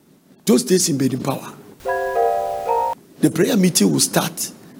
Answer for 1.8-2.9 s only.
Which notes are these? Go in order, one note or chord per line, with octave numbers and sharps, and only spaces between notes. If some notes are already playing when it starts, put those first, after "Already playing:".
G4 C5 F5 F#5 B5 G#6
A#4 D5 F5 G5
A#4 C5 F#5 A5 A#5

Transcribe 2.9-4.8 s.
the prayer meeting will start.